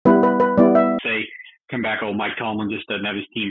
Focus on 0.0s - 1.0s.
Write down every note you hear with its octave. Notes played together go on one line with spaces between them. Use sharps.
G3 B3 E4 B4
B4
B4
G3 B3 E4 D5
E5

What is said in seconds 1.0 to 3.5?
say, come back, oh, Mike Tomlin just doesn't have his team